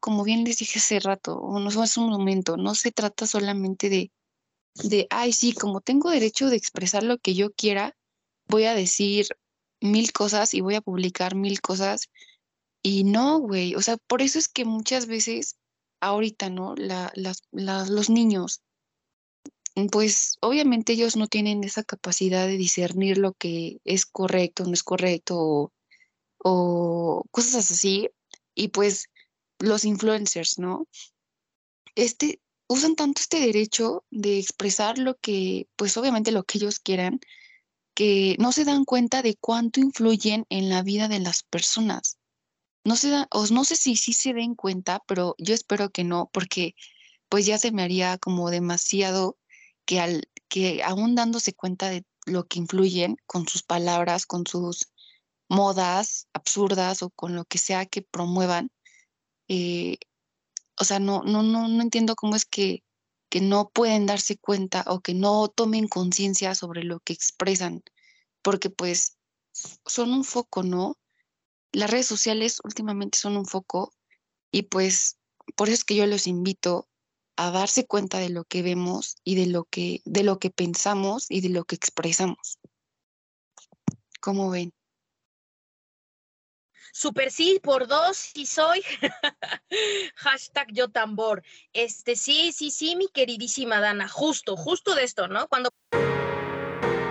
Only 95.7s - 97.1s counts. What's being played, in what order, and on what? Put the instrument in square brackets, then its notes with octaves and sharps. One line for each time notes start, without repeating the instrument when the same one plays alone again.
[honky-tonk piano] G1 F2 C#3 G#3 A#4
C#2 C3 F3 G#3 A#4